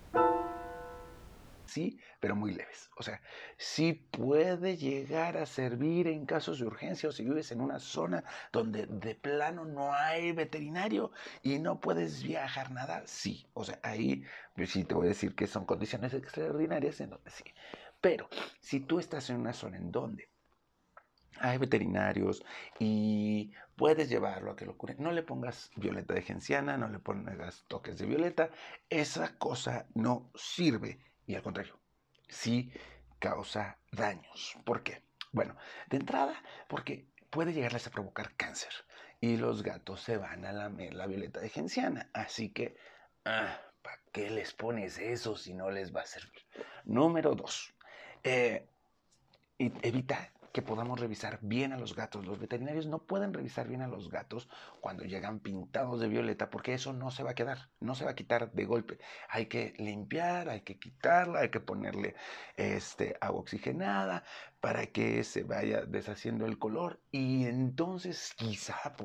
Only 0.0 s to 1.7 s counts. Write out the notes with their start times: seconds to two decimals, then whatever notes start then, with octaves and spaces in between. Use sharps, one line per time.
0.14 E4 F4 B4 A5 E6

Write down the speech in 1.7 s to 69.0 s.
Sí, pero muy leves. O sea, sí puede llegar a servir en casos de urgencia o si vives en una zona donde de plano no hay veterinario y no puedes viajar nada, sí. O sea, ahí pues sí te voy a decir que son condiciones extraordinarias en donde sí. Pero si tú estás en una zona en donde hay veterinarios y puedes llevarlo a que lo cure. No le pongas violeta de genciana, no le pongas toques de violeta. Esa cosa no sirve y al contrario, sí causa daños. ¿Por qué? Bueno, de entrada, porque puede llegarles a provocar cáncer y los gatos se van a la violeta de genciana. Así que, ah, ¿para qué les pones eso si no les va a servir? Número dos, eh, evita que podamos revisar bien a los gatos. Los veterinarios no pueden revisar bien a los gatos cuando llegan pintados de violeta porque eso no se va a quedar, no se va a quitar de golpe. Hay que limpiar, hay que quitarla, hay que ponerle este, agua oxigenada para que se vaya deshaciendo el color y entonces quizá